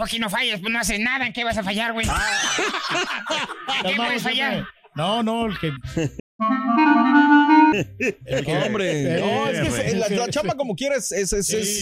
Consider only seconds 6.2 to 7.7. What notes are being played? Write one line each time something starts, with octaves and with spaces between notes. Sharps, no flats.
A3
C4
A#3
D#4
D4
A#3
C4
D4
D4
D#4